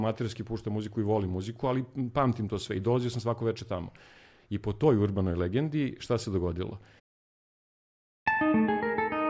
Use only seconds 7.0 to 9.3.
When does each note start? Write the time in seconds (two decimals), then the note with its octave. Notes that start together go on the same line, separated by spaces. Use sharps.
8.27 A5
8.41 D#4
8.54 A3
8.68 G#4
8.83 A#4
8.98 A4
9.12 D#4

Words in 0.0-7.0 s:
amaterski pušta muziku i voli muziku, ali pamtim to sve i dolazio sam svako veče tamo. I po toj urbanoj legendi šta se dogodilo?